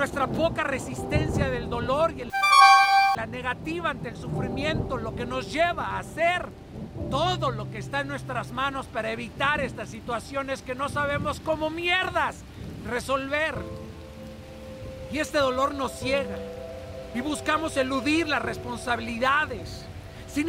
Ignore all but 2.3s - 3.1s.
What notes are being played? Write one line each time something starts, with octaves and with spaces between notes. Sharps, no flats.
G5
D6
C#6
G5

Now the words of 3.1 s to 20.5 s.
la negativa ante el sufrimiento, lo que nos lleva a hacer todo lo que está en nuestras manos para evitar estas situaciones que no sabemos cómo mierdas resolver. Y este dolor nos ciega y buscamos eludir las responsabilidades sin